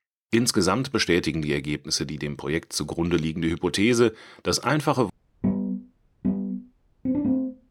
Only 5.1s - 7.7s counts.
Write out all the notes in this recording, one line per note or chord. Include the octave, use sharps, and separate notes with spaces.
G3 B3
G3 B3
C4
D4
A3 C4